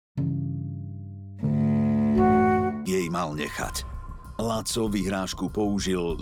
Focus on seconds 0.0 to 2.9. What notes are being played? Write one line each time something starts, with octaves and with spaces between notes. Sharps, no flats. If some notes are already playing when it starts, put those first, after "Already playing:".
G2 C#3 E3 C#4
D2 G#2 D3 A3
A1 F#2 F#4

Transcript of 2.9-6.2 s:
jej mal nechať. Laco vyhrážku použil